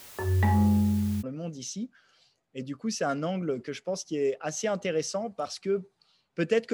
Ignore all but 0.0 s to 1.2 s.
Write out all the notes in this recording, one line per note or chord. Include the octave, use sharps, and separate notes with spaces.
F#2
G#3